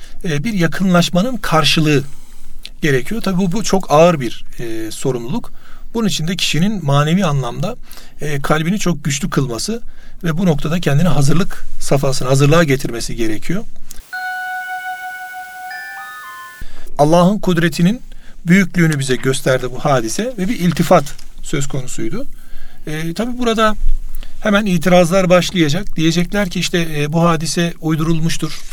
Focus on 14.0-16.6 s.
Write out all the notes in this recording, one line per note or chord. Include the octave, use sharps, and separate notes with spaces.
F#5 F#6
F#5
G5 A6
D#6
C6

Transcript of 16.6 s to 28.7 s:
Allah'ın kudretinin büyüklüğünü bize gösterdi bu hadise ve bir iltifat söz konusuydu. E, tabii burada hemen itirazlar başlayacak. Diyecekler ki işte e, bu hadise uydurulmuştur.